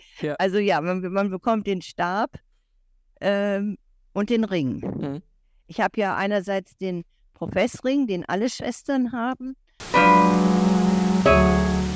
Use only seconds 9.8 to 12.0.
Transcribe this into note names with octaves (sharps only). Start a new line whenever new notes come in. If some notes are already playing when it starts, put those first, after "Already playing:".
F3 F#3 G#3 D4 B4
D2 F#3 G#4 C#5 E5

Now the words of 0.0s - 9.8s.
Ja. Also ja, man, man, bekommt den Stab ähm, und den Ring. Mhm. Ich habe ja einerseits den Professring, den alle Schwestern haben,